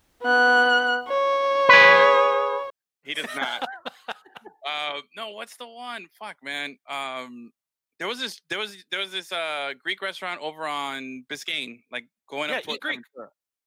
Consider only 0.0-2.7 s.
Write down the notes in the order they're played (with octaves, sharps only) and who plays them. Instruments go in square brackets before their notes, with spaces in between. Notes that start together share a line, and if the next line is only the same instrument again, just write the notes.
[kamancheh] B3 F#6
C#5
[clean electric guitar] G#4 B4